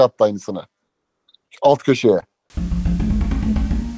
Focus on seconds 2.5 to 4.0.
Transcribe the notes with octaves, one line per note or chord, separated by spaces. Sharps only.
F3
F3
F3
A3
A3
A#3
C4
A3
C4
A#3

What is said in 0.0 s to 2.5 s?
attı aynısını. Alt köşeye.